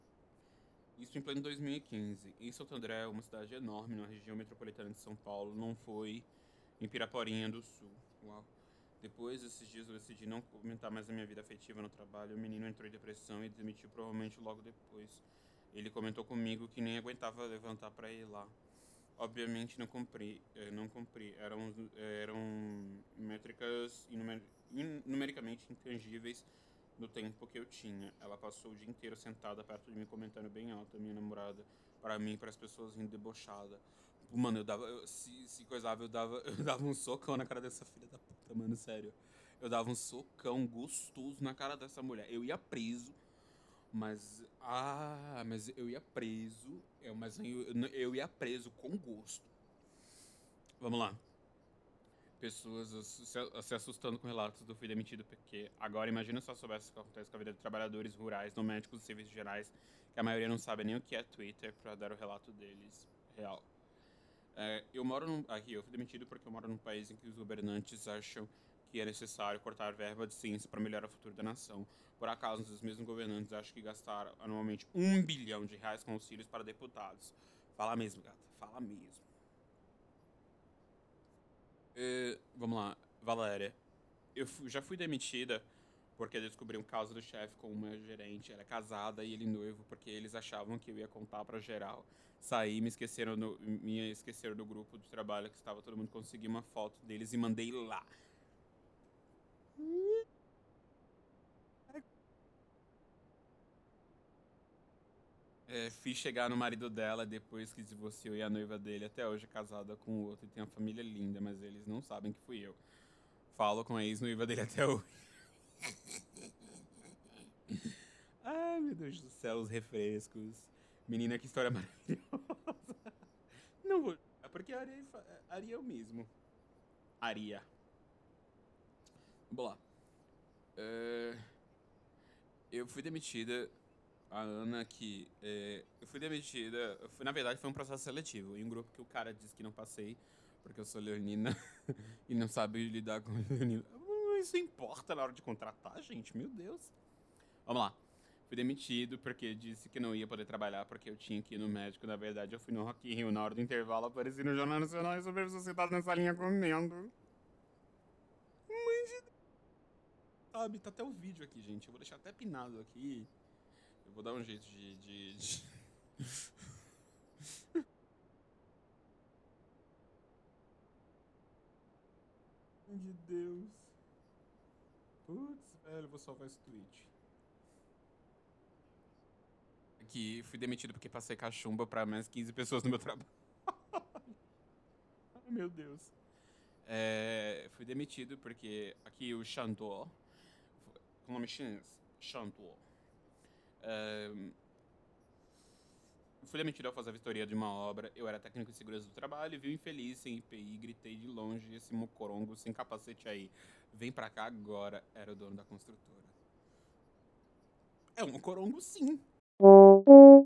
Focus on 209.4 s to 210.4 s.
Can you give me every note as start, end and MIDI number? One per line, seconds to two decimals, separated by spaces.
209.63 209.95 55
210.08 210.35 61